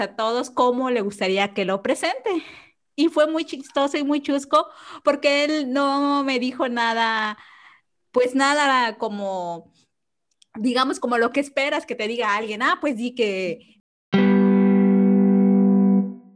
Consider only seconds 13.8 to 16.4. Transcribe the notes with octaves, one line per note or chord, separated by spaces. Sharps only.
G3 B3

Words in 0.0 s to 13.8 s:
a todos, cómo le gustaría que lo presente. Y fue muy chistoso y muy chusco porque él no me dijo nada, pues nada como, digamos, como lo que esperas que te diga alguien, ah, pues di que,